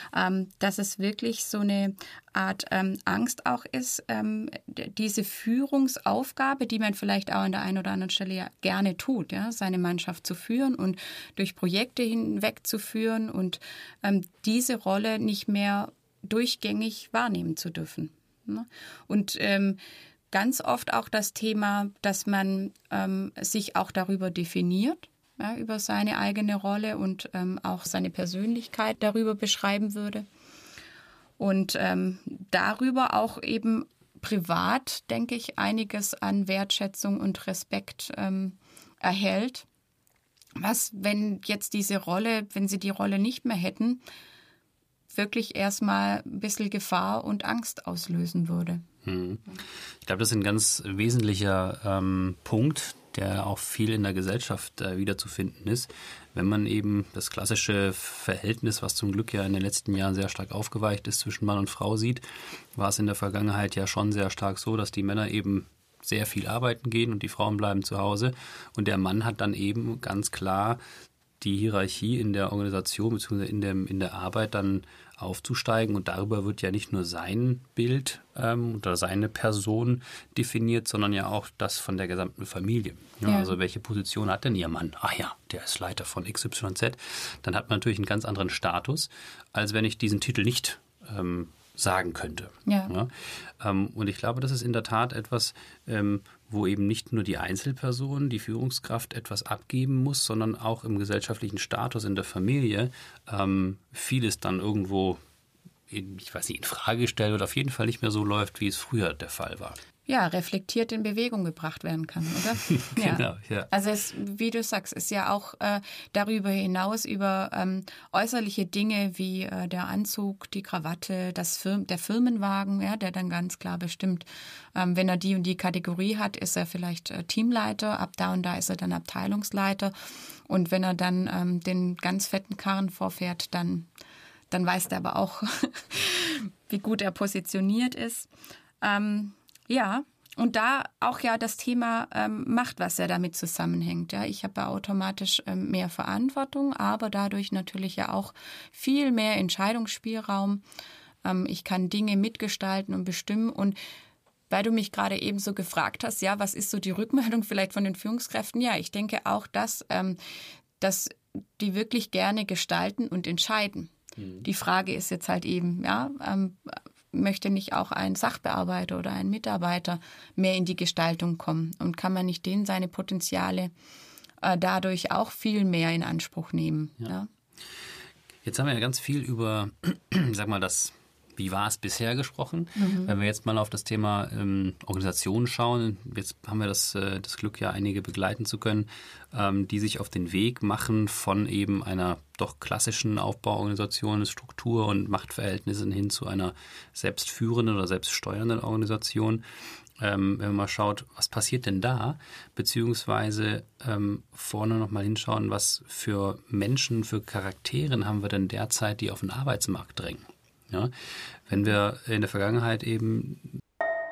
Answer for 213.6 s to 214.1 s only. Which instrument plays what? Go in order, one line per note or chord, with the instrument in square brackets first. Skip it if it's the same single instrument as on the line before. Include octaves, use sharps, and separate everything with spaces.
[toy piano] E5